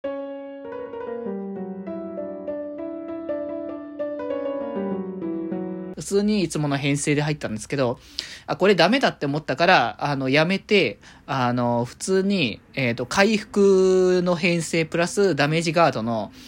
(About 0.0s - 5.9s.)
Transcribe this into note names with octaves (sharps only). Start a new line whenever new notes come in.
C#4 C#5
A#4
B4
A#4
B4
A#4
B4
A#3 A#4
G3 G4
F#3 F#4
E4 E5
D4 D5
D4 D5
E4 E5
E4 E5
D4 D5
E4 E5
D4 D5
D4 D5
B4
C#4 C#5
C#4 C#5
A#3 A#4
G3 G4
F#3 F#4
E3 E4
F#3 F#4